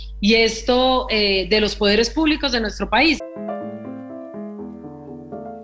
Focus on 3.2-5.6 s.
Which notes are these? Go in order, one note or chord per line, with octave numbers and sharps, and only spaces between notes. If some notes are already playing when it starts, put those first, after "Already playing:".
Already playing: E4 C5 E5
G#3
D5 F5
A2
C4
E4
G#3
E2
D3
E2
A3 D5 F5
F5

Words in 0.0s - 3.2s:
Y esto eh, de los poderes públicos de nuestro país.